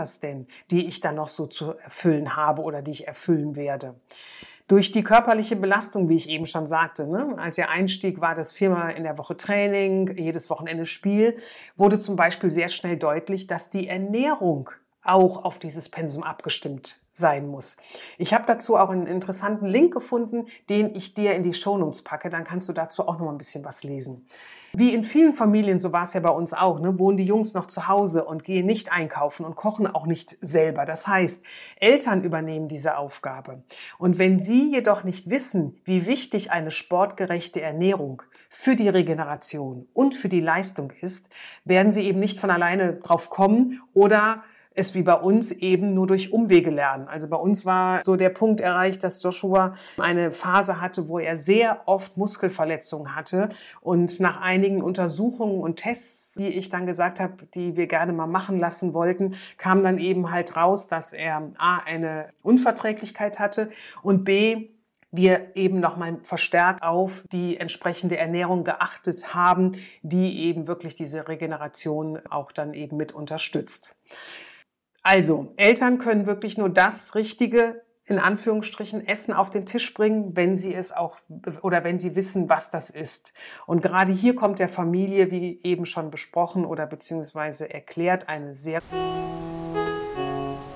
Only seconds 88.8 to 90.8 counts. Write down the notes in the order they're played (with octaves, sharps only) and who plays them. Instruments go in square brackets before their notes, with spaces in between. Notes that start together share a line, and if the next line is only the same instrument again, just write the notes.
[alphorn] E3 [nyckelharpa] F#4
[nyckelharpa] G#4
[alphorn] C#3 [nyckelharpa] F#4